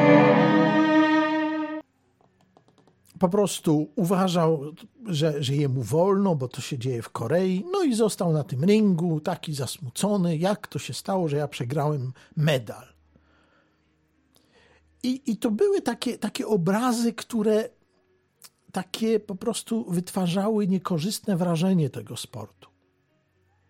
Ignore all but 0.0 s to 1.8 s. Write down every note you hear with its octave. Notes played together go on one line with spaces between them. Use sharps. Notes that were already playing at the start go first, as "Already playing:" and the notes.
Already playing: C#3 E3 G#3 B3 D4
D#4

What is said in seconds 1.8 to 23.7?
po prostu uważał, że, że jemu wolno, bo to się dzieje w Korei, no i został na tym ringu taki zasmucony, jak to się stało, że ja przegrałem medal. I, i to były takie, takie obrazy, które takie po prostu wytwarzały niekorzystne wrażenie tego sportu.